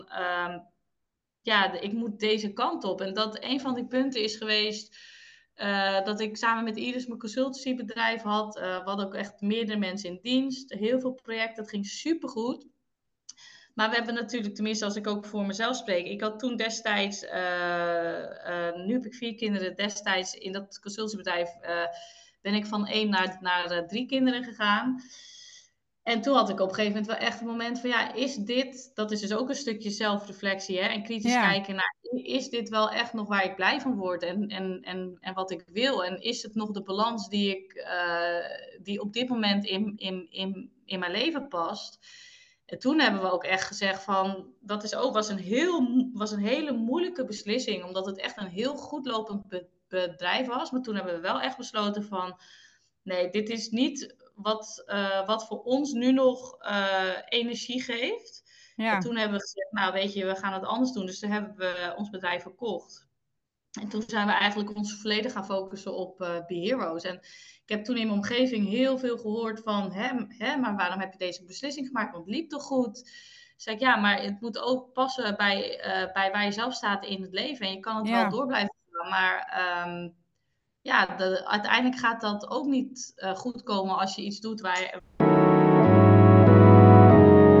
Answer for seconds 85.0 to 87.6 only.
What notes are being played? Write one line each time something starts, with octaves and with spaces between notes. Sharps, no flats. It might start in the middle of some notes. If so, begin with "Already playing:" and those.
D#3 F#3 A3 C#4 E4
G#2 F#3 C#4 E4
G#2 F#3 B3 E4
F#2 C#3 G#3 D#4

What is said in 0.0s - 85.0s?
um, ja, ik moet deze kant op. En dat een van die punten is geweest uh, dat ik samen met Iris mijn consultancybedrijf had. Uh, we hadden ook echt meerdere mensen in dienst. Heel veel projecten. Het ging supergoed. Maar we hebben natuurlijk, tenminste als ik ook voor mezelf spreek. Ik had toen destijds, uh, nu heb ik vier kinderen. Destijds in dat consultancybedrijf ben ik van één naar, naar drie kinderen gegaan. En toen had ik op een gegeven moment wel echt een moment van, ja, is dit, dat is dus ook een stukje zelfreflectie hè, en kritisch kijken naar, is dit wel echt nog waar ik blij van word en, en, en, en wat ik wil? En is het nog de balans die, ik, uh, die op dit moment in, in, in, in mijn leven past? En toen hebben we ook echt gezegd van, dat is ook, was, een heel, was een hele moeilijke beslissing, omdat het echt een heel goed lopend bedrijf was. Maar toen hebben we wel echt besloten van, nee, dit is niet wat, uh, wat voor ons nu nog uh, energie geeft. Ja. En toen hebben we gezegd, nou weet je, we gaan het anders doen. Dus toen hebben we ons bedrijf verkocht. En toen zijn we eigenlijk ons volledig gaan focussen op uh, Be Heroes. En ik heb toen in mijn omgeving heel veel gehoord van, hè, hè, maar waarom heb je deze beslissing gemaakt? Want het liep toch goed? Zeg ik, ja, maar het moet ook passen bij, uh, bij waar je zelf staat in het leven. En je kan het wel door blijven gaan, maar um, ja, de, uiteindelijk gaat dat ook niet uh, goed komen als je iets doet waar,